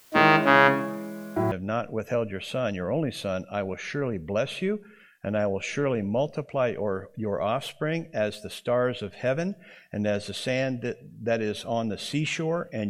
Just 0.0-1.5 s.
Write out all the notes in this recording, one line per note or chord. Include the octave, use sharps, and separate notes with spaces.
D#3 E3 G#3 C#4 E4
C#3
A2 F#3 E4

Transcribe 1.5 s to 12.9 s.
have not withheld your son, your only son, I will surely bless you and I will surely multiply your, your offspring as the stars of heaven and as the sand that, that is on the seashore, and